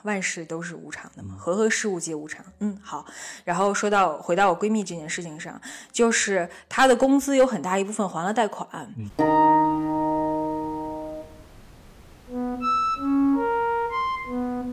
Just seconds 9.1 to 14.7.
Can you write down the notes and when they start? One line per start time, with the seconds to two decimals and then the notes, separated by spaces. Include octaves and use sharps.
9.19 D#3 A#5
12.29 B3
12.62 E6
12.98 C#4
13.35 A#4
13.91 C6
14.27 B3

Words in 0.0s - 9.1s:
万事都是无常的嘛，和合事物皆无常。嗯，好。然后说到回到我闺蜜这件事情上，就是她的工资有很大一部分还了贷款，